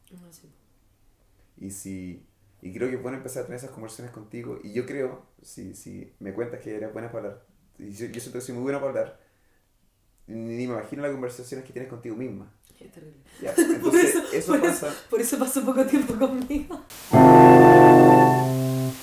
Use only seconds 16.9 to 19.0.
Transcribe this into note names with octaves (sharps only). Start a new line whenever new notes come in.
G#1 C3 D#3 F4 F#4 A5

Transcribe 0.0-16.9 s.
No, sí. Y si Y creo que es bueno empezar a tener esas conversaciones contigo. Y yo creo, si, si me cuentas que eres buena para hablar, y yo, yo siento que soy muy buena para hablar, ni me imagino las conversaciones que tienes contigo misma. Es terrible. Ya, Por entonces, eso, eso, por, pasa. eso, por eso pasó poco tiempo conmigo.